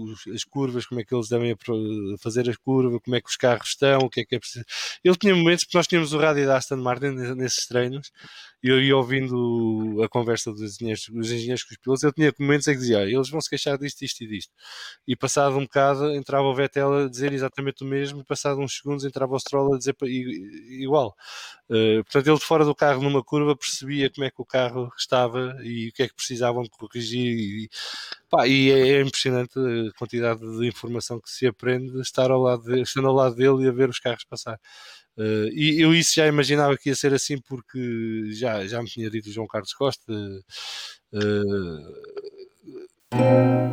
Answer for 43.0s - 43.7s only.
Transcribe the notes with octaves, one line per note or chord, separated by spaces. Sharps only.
B2 C4 D#4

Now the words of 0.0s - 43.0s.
as curvas, como é que eles devem fazer a curva, como é que os carros estão, o que é que é preciso. Ele tinha momentos, porque nós tínhamos o rádio da Aston Martin nesses treinos, e eu ia ouvindo a conversa dos engenheiros, dos engenheiros com os pilotos, ele tinha momentos em que dizia, eles vão se queixar disto, isto e disto. E passado um bocado entrava o Vettel a dizer exatamente o mesmo, e passado uns segundos entrava o Stroll a dizer igual. Uh, portanto, ele de fora do carro numa curva percebia como é que o carro estava e o que é que precisavam corrigir. E, pá, e é, é, impressionante a quantidade de informação que se aprende estar ao lado de, estando ao lado dele e a ver os carros passar. Uh, e eu isso já imaginava que ia ser assim porque já, já me tinha dito João Carlos Costa. Uh,